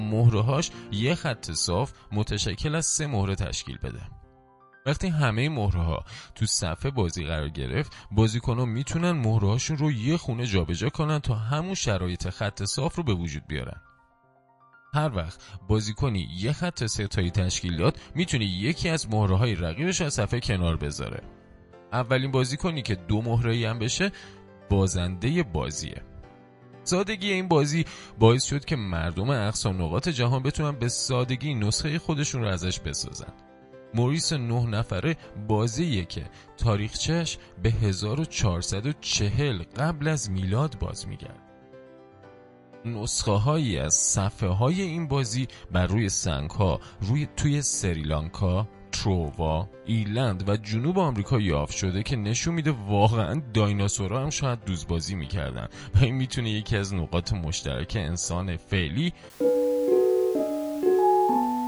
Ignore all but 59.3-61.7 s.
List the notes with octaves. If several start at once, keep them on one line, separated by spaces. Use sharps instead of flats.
D4 B4
F#4 A4
D4 D#5
F#4 A4
G#5
B3 A5